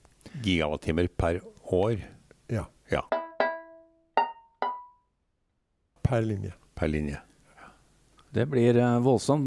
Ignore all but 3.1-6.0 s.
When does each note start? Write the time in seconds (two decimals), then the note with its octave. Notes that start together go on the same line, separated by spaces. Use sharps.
3.12 E4
3.40 E4
4.17 A#5
4.62 B5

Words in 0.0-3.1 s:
Gigawattimer per år Ja, Ja.